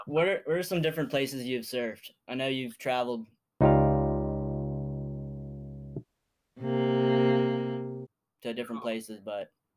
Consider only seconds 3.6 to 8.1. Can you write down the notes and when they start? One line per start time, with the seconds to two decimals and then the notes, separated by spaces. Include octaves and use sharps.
3.61 C#2 D#4 F4 G4 D5 F5
6.61 C3 A#3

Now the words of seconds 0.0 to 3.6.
what are what are some different places you've surfed? I know you've traveled